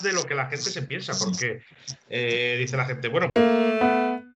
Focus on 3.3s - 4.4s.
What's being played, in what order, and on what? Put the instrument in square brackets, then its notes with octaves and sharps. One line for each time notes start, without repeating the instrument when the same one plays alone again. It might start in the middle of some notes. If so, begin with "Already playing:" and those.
[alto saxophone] A3 [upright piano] A#3
[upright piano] B3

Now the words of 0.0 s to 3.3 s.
de lo que la gente se piensa, porque eh, dice la gente, bueno,